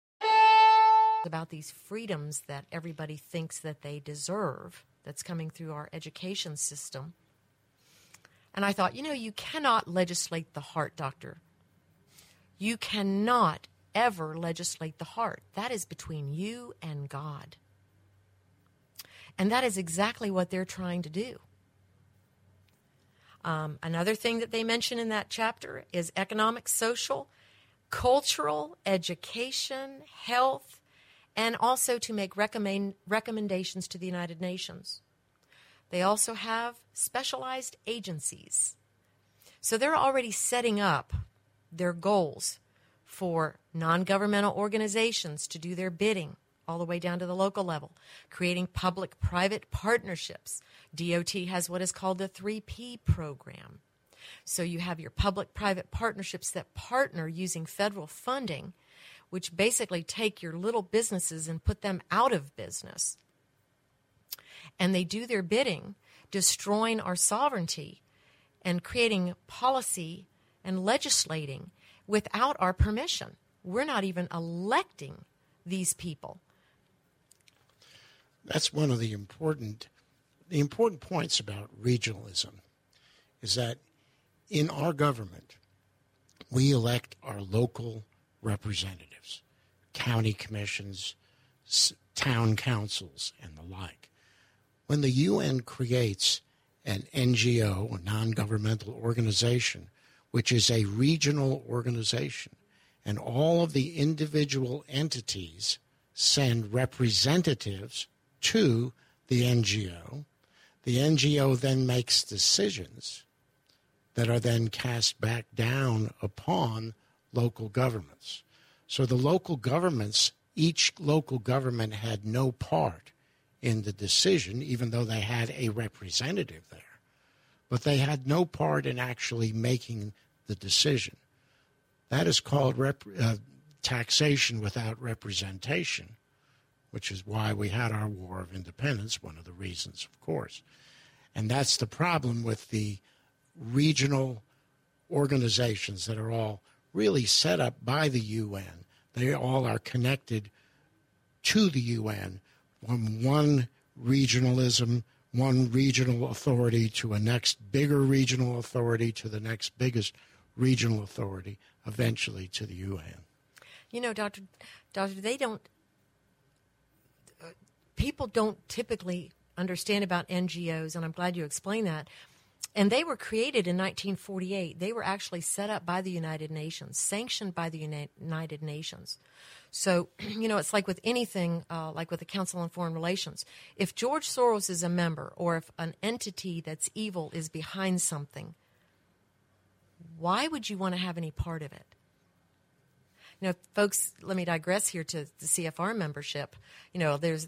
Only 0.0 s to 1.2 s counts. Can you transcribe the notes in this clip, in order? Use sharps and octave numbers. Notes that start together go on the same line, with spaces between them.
A4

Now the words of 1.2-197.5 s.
about these freedoms that everybody thinks that they deserve that's coming through our education system. And I thought, you know, you cannot legislate the heart, doctor. You cannot ever legislate the heart. That is between you and God. And that is exactly what they're trying to do. Um, another thing that they mention in that chapter is economic, social, cultural, education, health, and also to make recommend, recommendations to the United Nations. They also have specialized agencies. So they're already setting up their goals for non governmental organizations to do their bidding all the way down to the local level, creating public private partnerships. DOT has what is called the 3P program. So you have your public private partnerships that partner using federal funding, which basically take your little businesses and put them out of business. And they do their bidding, destroying our sovereignty and creating policy and legislating without our permission. We're not even electing these people. That's one of the important the important points about regionalism is that in our government we elect our local representatives, county commissions, town councils, and the like. When the UN creates an NGO, a non governmental organization, which is a regional organization, and all of the individual entities send representatives to the NGO. The NGO then makes decisions that are then cast back down upon local governments. So the local governments, each local government had no part in the decision, even though they had a representative there. But they had no part in actually making the decision. That is called rep- uh, taxation without representation which is why we had our War of Independence, one of the reasons, of course. And that's the problem with the regional organizations that are all really set up by the UN. They all are connected to the UN from one regionalism, one regional authority to a next bigger regional authority to the next biggest regional authority, eventually to the UN. You know, Doctor, Doctor, they don't uh, people don't typically understand about NGOs, and I'm glad you explained that. And they were created in 1948. They were actually set up by the United Nations, sanctioned by the United Nations. So, you know, it's like with anything, uh, like with the Council on Foreign Relations. If George Soros is a member, or if an entity that's evil is behind something, why would you want to have any part of it? you know, folks, let me digress here to the CFR membership. You know, there's